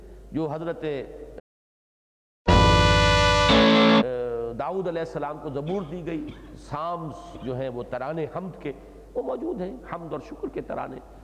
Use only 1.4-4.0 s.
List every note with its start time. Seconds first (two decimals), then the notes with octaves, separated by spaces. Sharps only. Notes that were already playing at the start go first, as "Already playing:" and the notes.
2.48 G#1 F2 D4 B4
3.50 A3 C#4